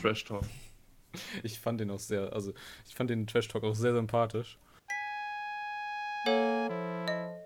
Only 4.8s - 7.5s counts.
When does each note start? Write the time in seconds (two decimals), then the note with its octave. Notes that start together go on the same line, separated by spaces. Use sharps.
4.90 G#5 B6
6.26 A#3 A4 C#5 F#5
6.69 F3 E4
7.08 D#5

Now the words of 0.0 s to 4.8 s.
Trash Talk. Ich fand den auch sehr, also ich fand den Trash Talk auch sehr sympathisch.